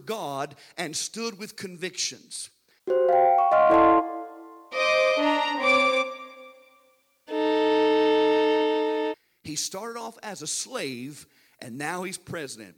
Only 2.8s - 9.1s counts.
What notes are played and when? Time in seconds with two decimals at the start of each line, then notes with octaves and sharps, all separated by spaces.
2.87 F#4 G4 C5
3.09 F5 G5
3.38 C#6
3.52 D#5 F5 F#5 C6 C#6 F6
3.70 E4 A4 D5 F5 A5 C6
4.74 C5 D#5 D6
5.21 D4 A#5
5.59 C4 C#5 D6
7.31 D#4 A4